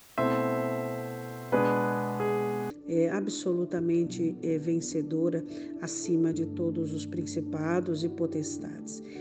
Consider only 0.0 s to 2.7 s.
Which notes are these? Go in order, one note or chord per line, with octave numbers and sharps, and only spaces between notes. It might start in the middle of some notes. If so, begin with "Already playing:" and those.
B2 A3 C4 E4 C5 E5
B2 G#3 B3 D4 G#4 B4
G#4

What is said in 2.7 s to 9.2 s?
é, absolutamente é, vencedora acima de todos os principados e potestades.